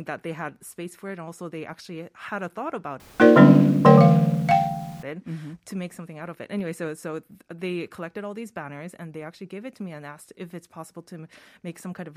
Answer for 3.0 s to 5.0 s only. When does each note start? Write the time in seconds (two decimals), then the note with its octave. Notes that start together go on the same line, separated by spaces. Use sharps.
3.20 A#3 D#4 F4 A#4 C5 D5
3.36 D3 F#3 G3 B3 C#4 D4
3.85 D3 F#3 A3 A#4 C#5 G5
3.98 E3 F5
4.49 F5 G5